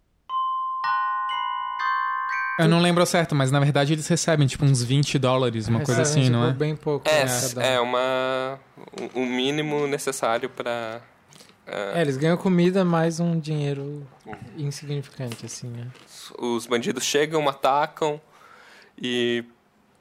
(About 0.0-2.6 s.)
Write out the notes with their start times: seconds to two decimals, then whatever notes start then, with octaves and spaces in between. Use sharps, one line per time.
0.30 C6
0.84 G#5 A#5 C6 D6 F#6 A#6
1.29 B5 C7 F#7
1.79 C6 C#6 D#6 G6 A6 C7
2.29 G6 A#6 B6 C#7 D7